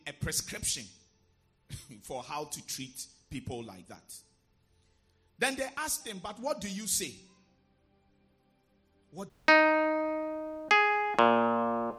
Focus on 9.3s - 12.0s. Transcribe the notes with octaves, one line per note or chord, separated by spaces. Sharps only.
D#4
G#4
A#2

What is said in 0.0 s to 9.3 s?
a prescription for how to treat people like that. Then they asked him, But what do you say? What